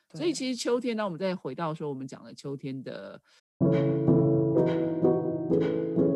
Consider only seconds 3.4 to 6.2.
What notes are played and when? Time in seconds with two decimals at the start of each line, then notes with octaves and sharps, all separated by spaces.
3.61 C#3 E3 A3 C#4
4.08 C#3 E3 A3 C#4
4.55 E3 B3 D#4 F#4 B4
5.02 E3 B3 D#4 F#4 B4
5.49 E3 A3 C#4 G#4 B4
5.96 E3 A3 C#4 G#4 B4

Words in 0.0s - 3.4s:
所以其实秋天呢，我们再回到说我们讲的秋天的